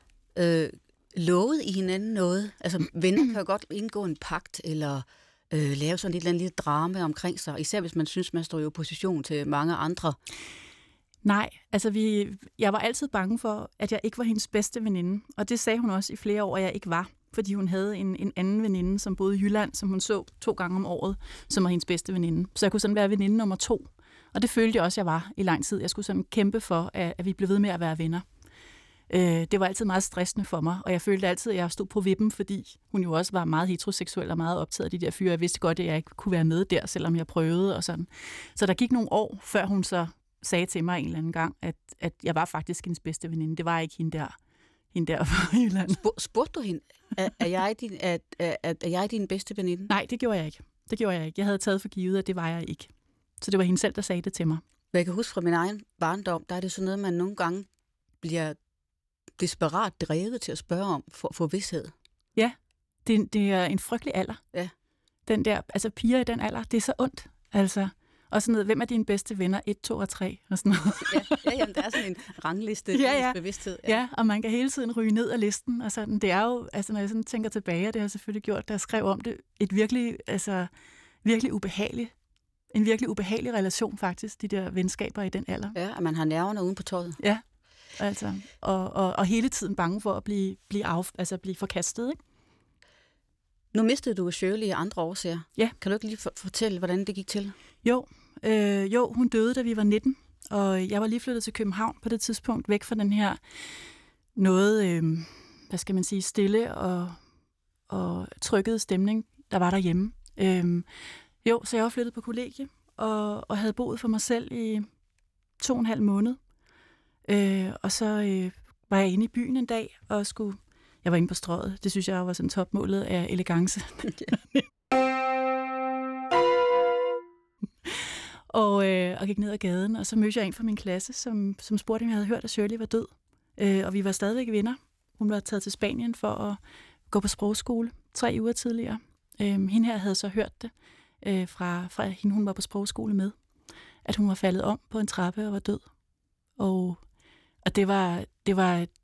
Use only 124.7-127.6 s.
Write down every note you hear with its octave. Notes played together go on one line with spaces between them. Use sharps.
C4
F4 B4 B5